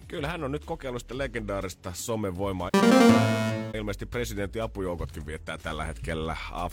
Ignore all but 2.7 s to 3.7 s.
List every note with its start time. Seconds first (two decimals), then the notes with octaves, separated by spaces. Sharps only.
2.74 G3
2.83 A#3
2.92 C4
3.00 A#3
3.09 A2